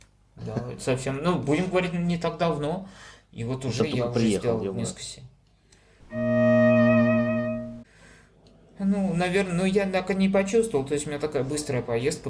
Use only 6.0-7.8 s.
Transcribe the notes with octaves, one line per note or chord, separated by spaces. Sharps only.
A#2 D#5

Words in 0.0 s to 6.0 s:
Да, совсем. Ну, будем говорить, не так давно. И вот уже я уже приехал, сделал несколько